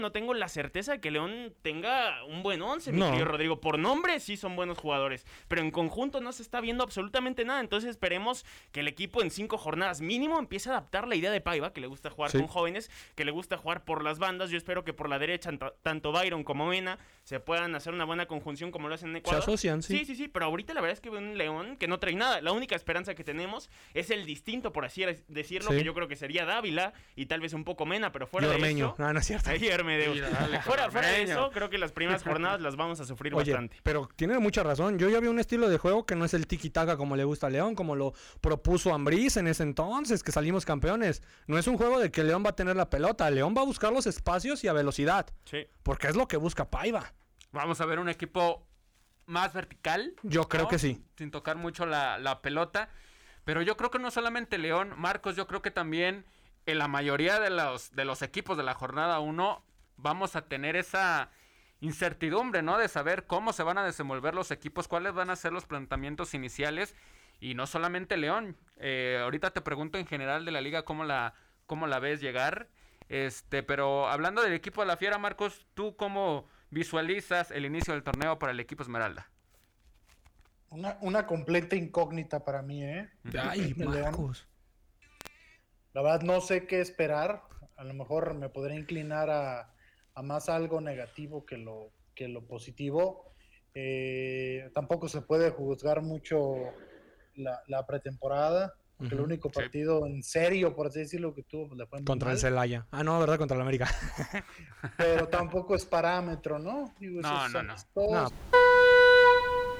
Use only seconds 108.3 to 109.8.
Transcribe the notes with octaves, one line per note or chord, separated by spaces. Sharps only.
B4